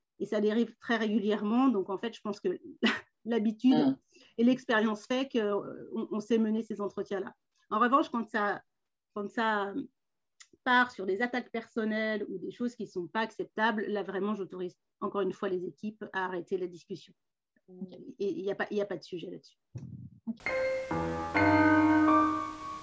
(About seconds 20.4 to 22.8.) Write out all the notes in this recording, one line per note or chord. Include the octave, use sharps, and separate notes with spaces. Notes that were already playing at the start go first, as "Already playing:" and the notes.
C5 C7
E2
G2 D#4 A5 C7
C#6 D6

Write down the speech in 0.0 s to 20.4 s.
Et ça dérive très régulièrement. Donc en fait, je pense que l'habitude mmh. et l'expérience fait qu'on on sait mener ces entretiens-là. En revanche, quand ça, quand ça part sur des attaques personnelles ou des choses qui ne sont pas acceptables, là vraiment, j'autorise encore une fois les équipes à arrêter la discussion. Et il n'y a, pas, a pas de sujet là-dessus.